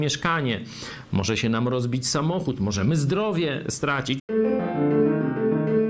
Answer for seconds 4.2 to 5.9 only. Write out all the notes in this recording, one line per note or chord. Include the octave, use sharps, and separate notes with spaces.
A3
C4
F3
D3
A3
D#3
C3
A3
D#3
A3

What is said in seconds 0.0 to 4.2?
mieszkanie, może się nam rozbić samochód, możemy zdrowie stracić.